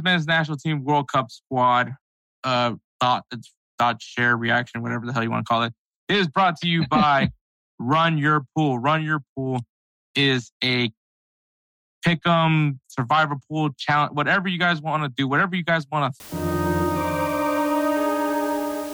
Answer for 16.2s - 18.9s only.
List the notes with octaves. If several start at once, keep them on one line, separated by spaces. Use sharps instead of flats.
F2 D#3 D4 D#4
C5 D6
G#4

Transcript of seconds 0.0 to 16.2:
men's national team World Cup squad uh, thought thought share reaction, whatever the hell you want to call it, is brought to you by Run Your Pool. Run Your Pool is a pick'em survivor pool challenge, whatever you guys want to do, whatever you guys want to